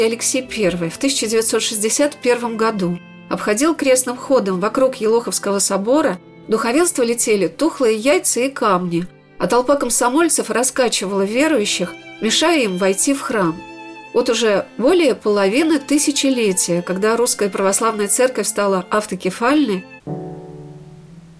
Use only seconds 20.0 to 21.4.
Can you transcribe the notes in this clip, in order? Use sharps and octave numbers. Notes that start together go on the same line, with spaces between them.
D3 E3 F#3